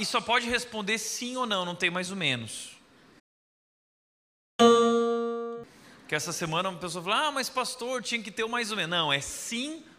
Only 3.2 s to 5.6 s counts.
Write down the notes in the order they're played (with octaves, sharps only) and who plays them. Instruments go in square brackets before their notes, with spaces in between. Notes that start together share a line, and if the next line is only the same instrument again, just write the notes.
[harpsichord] A#3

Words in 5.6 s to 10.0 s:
Que essa semana uma pessoa falou: "Ah, mas pastor, tinha que ter o mais ou menos". Não, é sim